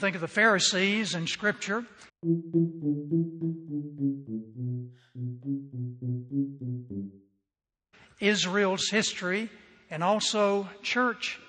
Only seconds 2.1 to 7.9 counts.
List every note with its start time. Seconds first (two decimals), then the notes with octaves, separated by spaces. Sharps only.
2.24 E3
2.53 E3
2.82 D3
3.11 E3
3.41 E3
3.69 D3
3.99 C#3
4.27 A2
4.56 B2
5.15 B2
5.44 C#3
5.73 B2
6.02 B2
6.31 C#3
6.61 B2
6.90 G2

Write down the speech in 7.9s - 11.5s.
Israel's history, and also church